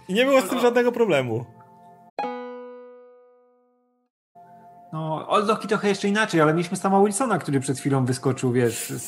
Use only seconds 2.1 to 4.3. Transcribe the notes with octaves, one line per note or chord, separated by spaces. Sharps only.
B3 G#5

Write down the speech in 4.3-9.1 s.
No, Old trochę jeszcze inaczej, ale mieliśmy sama Wilsona, który przed chwilą wyskoczył, wiesz, z